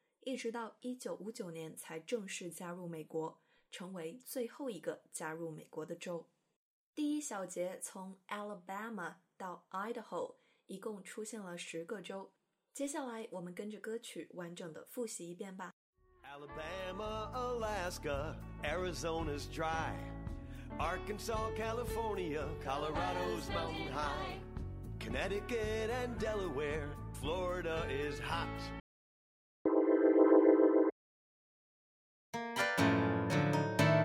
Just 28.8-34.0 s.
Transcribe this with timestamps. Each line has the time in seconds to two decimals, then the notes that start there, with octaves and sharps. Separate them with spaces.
29.65 D#4 E4 G4 A4 B4 C5
32.34 A#3
32.56 B4 D5 F5 G5 A#5 B5
32.78 F#2 A2 F3 G#3 F4
33.30 D3 F3 F#3
33.53 D#4
33.79 A2 D#3 D4 E4 A4 E5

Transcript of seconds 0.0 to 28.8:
一直到1959年才正式加入美国，成为最后一个加入美国的州。第一小节从 Alabama 到 Idaho，一共出现了十个州。接下来我们跟着歌曲完整的复习一遍吧。Alabama, Alaska, Arizona's dry. Arkansas, California, Colorado's mountain high. Connecticut and Delaware, Florida is hot.